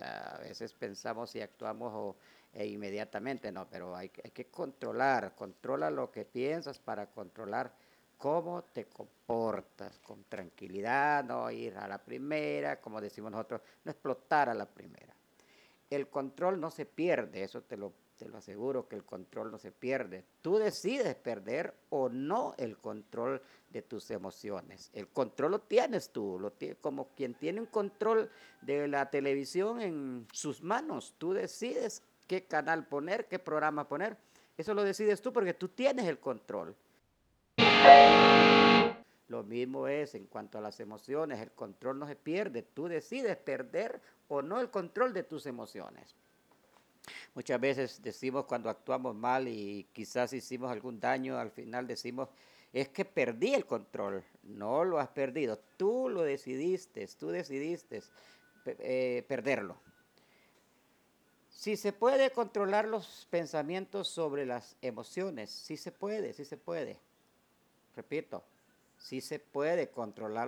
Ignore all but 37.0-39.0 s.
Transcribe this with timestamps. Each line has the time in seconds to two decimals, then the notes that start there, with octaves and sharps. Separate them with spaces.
37.60 A#3 G#4
37.84 C#5 D5 F5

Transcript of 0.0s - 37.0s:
a veces pensamos y actuamos e inmediatamente, no, pero hay, hay que controlar, controla lo que piensas para controlar cómo te comportas con tranquilidad, no ir a la primera, como decimos nosotros, no explotar a la primera. El control no se pierde, eso te lo, te lo aseguro que el control no se pierde. Tú decides perder o no el control de tus emociones. El control lo tienes tú, lo como quien tiene un control de la televisión en sus manos. Tú decides qué canal poner, qué programa poner. Eso lo decides tú porque tú tienes el control.